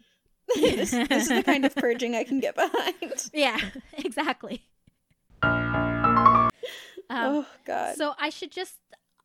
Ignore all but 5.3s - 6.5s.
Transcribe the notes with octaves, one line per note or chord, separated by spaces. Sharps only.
A#1 F6
A#1
A#2 E6
C6
C#6
D6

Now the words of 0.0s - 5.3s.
This, this is the kind of purging I can get behind. Yeah, exactly.